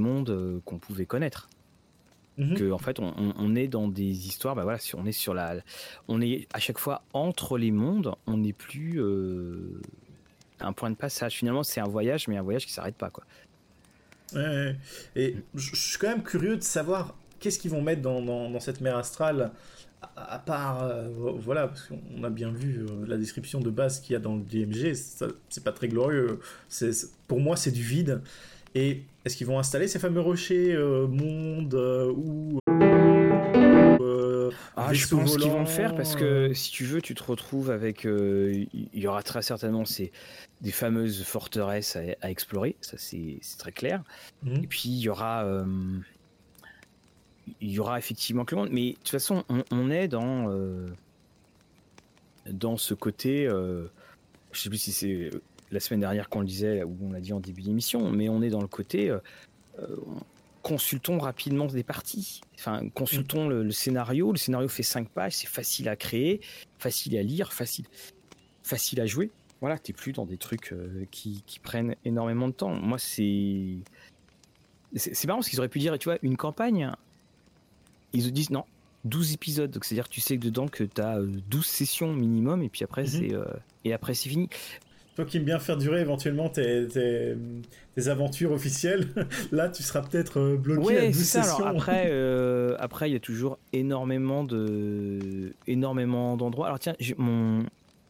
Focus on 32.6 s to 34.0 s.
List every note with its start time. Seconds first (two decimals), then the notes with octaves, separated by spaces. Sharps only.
32.67 E3
32.81 G3
32.92 E3
33.31 G3
33.54 B3
33.61 D4
33.73 E3
33.77 G3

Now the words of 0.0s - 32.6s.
mondes qu'on pouvait connaître. Mhm. que en fait on, est dans des histoires bah voilà on est sur la on est à chaque fois entre les mondes on n'est plus euh, un point de passage. Finalement c'est un voyage mais un voyage qui s'arrête pas quoi. Ouais, et je suis quand même curieux de savoir qu'est-ce qu'ils vont mettre dans, dans, cette mer astrale à, part euh, voilà parce qu'on a bien vu euh, la description de base qu'il y a dans le DMG c'est pas très glorieux. C'est pour moi c'est du vide et est-ce qu'ils vont installer ces fameux rochers euh, monde euh, ou